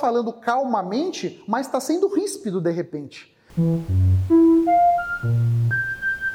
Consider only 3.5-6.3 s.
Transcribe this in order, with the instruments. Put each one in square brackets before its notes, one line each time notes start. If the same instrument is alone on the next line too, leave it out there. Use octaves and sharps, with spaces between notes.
[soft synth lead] E3
F#2
E4
F5
F6
A#2
G6
G6